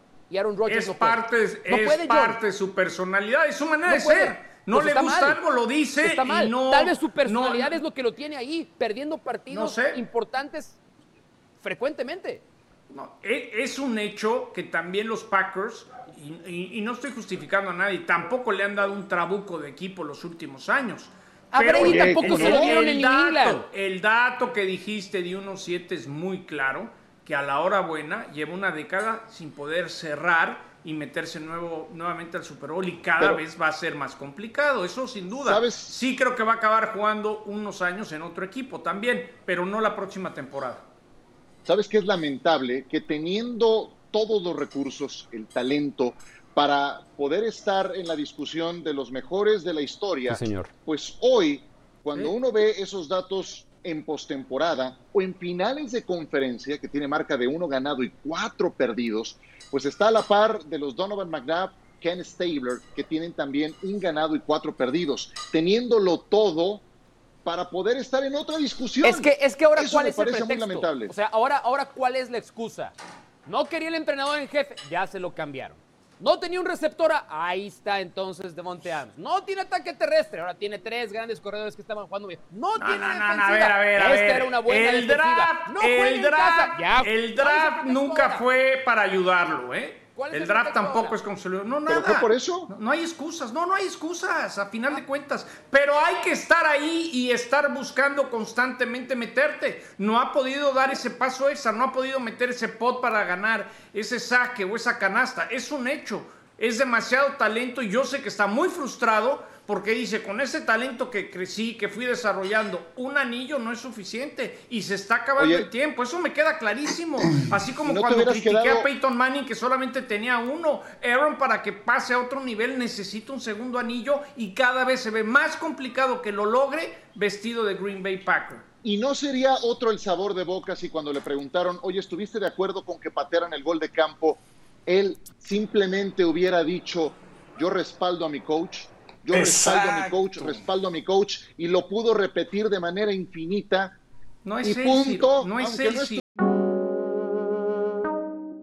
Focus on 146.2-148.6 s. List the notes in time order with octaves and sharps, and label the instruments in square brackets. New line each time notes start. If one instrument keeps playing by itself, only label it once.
[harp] G3 B3 C#4 [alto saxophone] G#3 [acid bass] F#4
[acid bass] D#4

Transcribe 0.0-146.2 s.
Y Aaron Rodgers Es no puede. parte, No es puede, John. parte de su personalidad, es su manera No de puede. ser. No Pues le está gusta mal. algo, lo dice Está mal. y no. Tal vez su personalidad no- es lo que lo tiene ahí, perdiendo partidos No sé. importantes frecuentemente. No, e- es un hecho que también los Packers, y, y- y no estoy justificando a nadie, tampoco le han dado un trabuco de equipo los últimos años. A Brady Oye, tampoco ¿cómo se lo dieron en dato, el dato que dijiste de 1.7 es muy claro, que a la hora buena lleva una década sin poder cerrar y meterse nuevo, nuevamente al Super Bowl y cada Pero- vez va a ser más complicado, eso sin duda. ¿Sabes? Sí creo que va a acabar jugando unos años en otro equipo también, pero no la próxima temporada. ¿Sabes qué es lamentable? Que teniendo todos los recursos, el talento, para poder estar en la discusión de los mejores de la historia, Sí, señor. pues hoy, cuando Sí. uno ve esos datos en postemporada o en finales de conferencia, que tiene marca de uno ganado y cuatro perdidos, pues está a la par de los Donovan McNabb, Ken Stabler, que tienen también un ganado y cuatro perdidos, teniéndolo todo para poder estar en otra discusión. Es que, es que ahora Eso cuál me es el parece muy pretexto. lamentable. O sea, ahora, ahora cuál es la excusa. No quería el entrenador en jefe, ya se lo cambiaron. No tenía un receptora, ahí está entonces Devonte Adams. No tiene ataque terrestre, ahora tiene tres grandes corredores que estaban jugando bien. No, No, tiene no, defensiva. no, a ver, a ver, a Esta ver. era una buena el defensiva. draft, No el en draft, casa. Ya, el ¿cuál es draft nunca fue para ayudarlo, ¿eh? ¿Cuál es El el draft tampoco ahora? es consuelo. No, ¿Pero nada. fue por eso? No, no hay excusas, no, no hay excusas, a final de cuentas. Pero hay que estar ahí y estar buscando constantemente meterte. No ha podido dar ese paso extra, no ha podido meter ese pot para ganar ese saque o esa canasta. Es un hecho. Es demasiado talento y yo sé que está muy frustrado porque dice, con ese talento que crecí, que fui desarrollando, un anillo no es suficiente y se está acabando Oye. el tiempo. Eso me queda clarísimo. Así como ¿No te cuando critiqué quedado- a Peyton Manning que solamente tenía uno. Aaron para que pase a otro nivel necesita un segundo anillo y cada vez se ve más complicado que lo logre vestido de Green Bay Packer. ¿Y no sería otro el sabor de boca si cuando le preguntaron, oye, ¿estuviste de acuerdo con que patearan el gol de campo? Él simplemente hubiera dicho, yo respaldo a mi coach, yo respaldo a mi coach, respaldo a mi coach, y lo pudo repetir de manera infinita. No es y él, punto, no es aunque él, no Ciro.